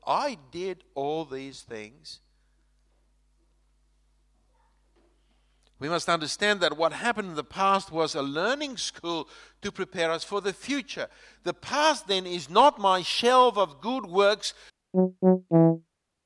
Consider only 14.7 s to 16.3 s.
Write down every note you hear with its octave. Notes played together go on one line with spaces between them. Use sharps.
F#3
F#3
E3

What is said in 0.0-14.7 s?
I did all these things. We must understand that what happened in the past was a learning school to prepare us for the future. The past then is not my shelf of good works